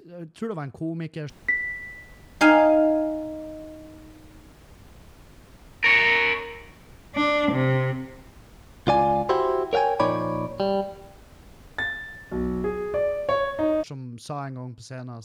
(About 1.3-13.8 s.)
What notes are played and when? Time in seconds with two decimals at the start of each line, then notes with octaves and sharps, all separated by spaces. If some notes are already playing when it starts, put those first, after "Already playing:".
1.48 B6
2.41 D#4 F5 G#5
5.84 A#4 C#5
7.16 D4
7.52 C3
8.87 C#2 F4 D5 G#5
9.29 E4 F#4 G4 C5
9.73 A#4 C#5 F5 G5 G#5
10.00 A#2 F3 D#4 C#5 D5 B5
10.60 G3
11.78 A6
12.31 B1
12.64 G#4
12.94 D5
13.29 C#5
13.59 D#4